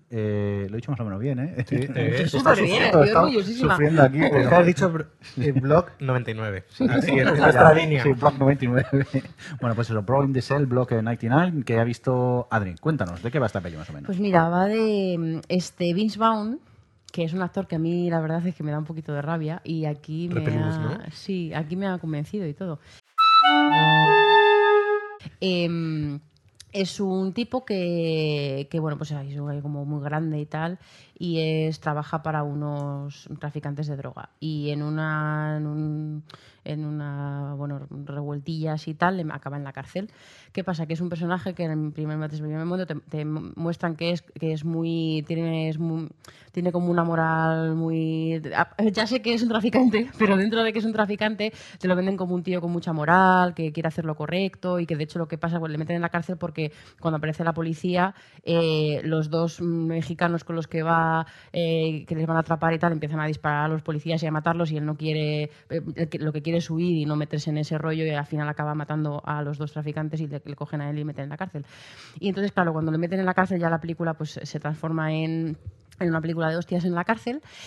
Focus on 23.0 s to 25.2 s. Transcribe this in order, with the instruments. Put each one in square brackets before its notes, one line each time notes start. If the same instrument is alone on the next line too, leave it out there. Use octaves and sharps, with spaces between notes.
[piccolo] E6
[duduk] D4 [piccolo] F#5
[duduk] D#3 [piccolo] A5
[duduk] G#4